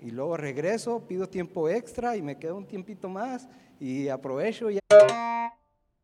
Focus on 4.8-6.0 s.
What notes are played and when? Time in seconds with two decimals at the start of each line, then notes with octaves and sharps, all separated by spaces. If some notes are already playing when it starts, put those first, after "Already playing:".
4.91 G#3
5.00 C3
5.09 A#3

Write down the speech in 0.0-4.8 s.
y luego regreso, pido tiempo extra y me quedo un tiempito más y aprovecho y